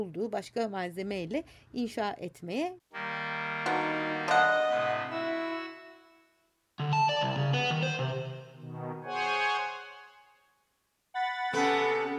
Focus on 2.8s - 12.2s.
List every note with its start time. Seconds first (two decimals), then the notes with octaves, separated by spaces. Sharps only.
2.93 D#3 G3 A#3
3.66 D3 B3 D#4 F#4
4.28 D3 D#5 F#5
4.70 A2 C3 B4
5.11 E4 F#4 E6
6.80 D3
6.93 A5
7.09 D5
7.21 C2
7.37 C#3
7.53 B3
7.71 D#3
7.83 C5
7.99 C3
8.56 B2 D#3
9.04 G#4 C5 C#5 F#5 G#5
11.14 F#5 B5 A6
11.53 C3 B3 C#4 A4